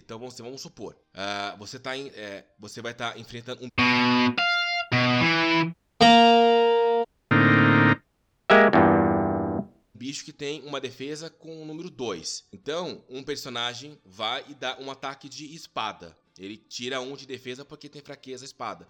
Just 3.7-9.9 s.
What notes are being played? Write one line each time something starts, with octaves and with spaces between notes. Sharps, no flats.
B2
F5
B2
E3
A#3 A#5
A2 D3 A#3 C4 D#4
G#3 A#3 G4 E5
E2 G2 A#2